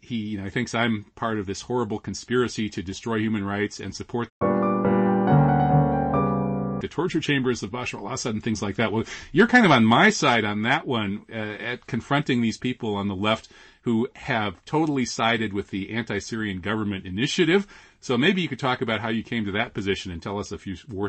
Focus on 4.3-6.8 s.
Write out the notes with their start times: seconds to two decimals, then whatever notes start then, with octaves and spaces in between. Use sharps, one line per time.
4.41 A#2 G3 B3 D4 C#6
4.63 D6
4.84 A#2 G3 B3 D4
5.05 G5
5.27 D2 D3 A#3 C#4 F#5
5.38 G5
5.48 F#5
5.60 F#5
5.70 D2 D3 A#3 C#4 F#5
5.92 G5
6.13 C#3 G3 B3 D6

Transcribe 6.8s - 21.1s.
the torture chambers of Bashar al-Assad and things like that. Well, you're kind of on my side on that one, uh, at confronting these people on the left who have totally sided with the anti-Syrian government initiative. So maybe you could talk about how you came to that position and tell us a few war